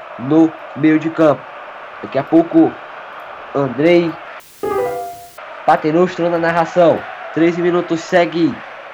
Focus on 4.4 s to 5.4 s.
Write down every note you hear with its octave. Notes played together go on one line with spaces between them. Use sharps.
G#4
G4
B4
F5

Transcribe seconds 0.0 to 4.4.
no meio de campo. Daqui a pouco, Andrei